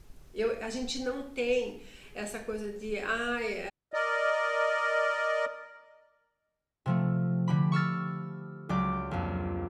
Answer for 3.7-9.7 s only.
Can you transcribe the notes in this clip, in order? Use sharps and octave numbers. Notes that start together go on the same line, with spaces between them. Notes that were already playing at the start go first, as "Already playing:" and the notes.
A#4 D5 D#5
C3 F3 A3
D3 G4 B5
C#6 E6 F6 A6
C#2 F#3 G4 D5 D6 G6
A#1 F2